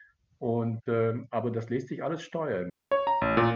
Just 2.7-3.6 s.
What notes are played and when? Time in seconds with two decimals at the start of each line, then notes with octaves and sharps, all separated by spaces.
2.91 C#5
3.07 A#5
3.21 A1
3.37 A#2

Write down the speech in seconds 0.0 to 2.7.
Und äh, aber das lässt sich alles steuern,